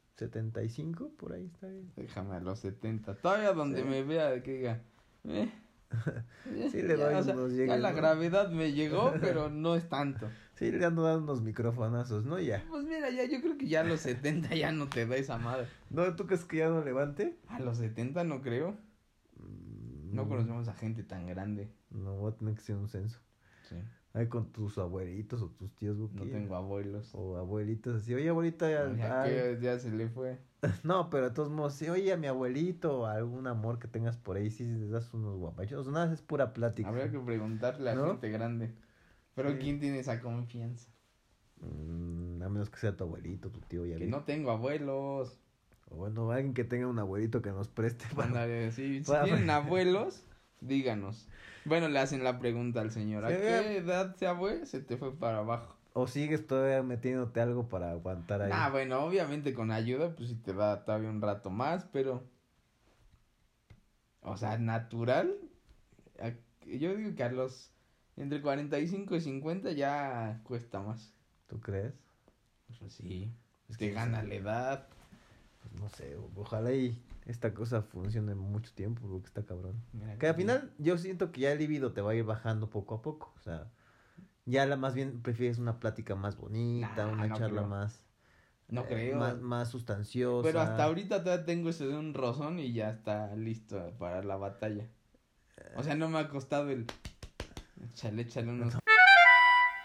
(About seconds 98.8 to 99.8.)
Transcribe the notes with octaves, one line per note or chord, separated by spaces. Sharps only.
A4
F#5
G5
F5
B5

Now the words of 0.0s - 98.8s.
75, por ahí está bien. Déjame a los 70. Todavía donde Sí. me vea que diga... eh, Sí le ya, doy o sea, unos ya llegues, la ¿no? gravedad me llegó, pero no es tanto. Sí, le ando dando unos microfonazos, ¿no? Ya. Pues mira, ya yo creo que ya a los 70 ya no te da esa madre. ¿No? ¿Tú crees que ya no levante? A los 70 no creo. Mm, No conocemos a gente tan grande. No, voy a tener que hacer un censo. Sí. Ahí con tus abuelitos o tus tíos, No tengo abuelos. O abuelitos así, oye abuelita, ya, Ya ay". ya se le fue. no, pero de todos modos, sí, oye a mi abuelito o algún amor que tengas por ahí, sí, les das unos guapachos, nada, es pura plática. Habría que preguntarle a ¿No? gente grande. Pero Sí. ¿quién tiene esa confianza? Mm, a menos que sea tu abuelito, tu tío, ya Que vi. no tengo abuelos. O bueno, alguien que tenga un abuelito que nos preste para... Ándale, sí, si Para- tienen abuelos, díganos. Bueno, le hacen la pregunta al señor. ¿A qué edad se abue? Se te fue para abajo. O sigues todavía metiéndote algo para aguantar ahí. Ah, bueno, obviamente con ayuda, pues si te da todavía un rato más, pero. O sea, natural. Yo digo que a los. Entre 45 y 50 ya cuesta más. ¿Tú crees? Pues sí. Es que gana la edad. Pues no sé, ojalá y esta cosa funcione mucho tiempo, porque está cabrón. Mira Que al final yo siento que ya el libido te va a ir bajando poco a poco. O sea, ya la más bien prefieres una plática más bonita, Nah, una no charla creo. más. No eh, creo. Más, más sustanciosa. Pero hasta ahorita todavía tengo ese de un rozón y ya está listo para la batalla. O sea, no me ha costado el. Échale, échale unos No.